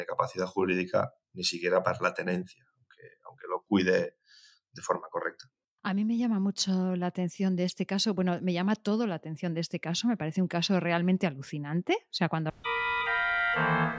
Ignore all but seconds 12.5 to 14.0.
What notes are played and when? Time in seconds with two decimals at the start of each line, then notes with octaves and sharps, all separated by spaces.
12.64 A#4 B5 D6 D#6
13.06 F5 G5 A#5 B5
13.55 D#3 E3 A#3 A4 C5